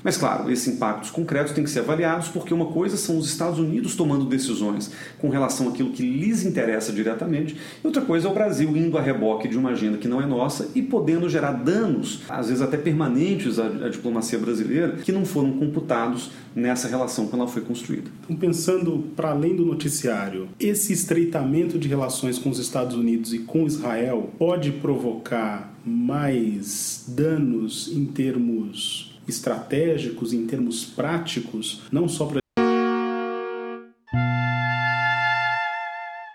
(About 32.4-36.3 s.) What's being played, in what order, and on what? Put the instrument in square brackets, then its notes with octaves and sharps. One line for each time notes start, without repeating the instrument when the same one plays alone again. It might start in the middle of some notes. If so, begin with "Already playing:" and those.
[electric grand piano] A#3 F#4
[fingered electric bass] B2 [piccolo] F5 [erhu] A5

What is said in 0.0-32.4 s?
Mas, claro, esses impactos concretos têm que ser avaliados porque uma coisa são os Estados Unidos tomando decisões com relação àquilo que lhes interessa diretamente, e outra coisa é o Brasil indo a reboque de uma agenda que não é nossa e podendo gerar danos danos, às vezes até permanentes, à, à diplomacia brasileira, que não foram computados nessa relação quando ela foi construída. Então, pensando para além do noticiário, esse estreitamento de relações com os Estados Unidos e com Israel pode provocar mais danos em termos estratégicos em termos práticos, não só para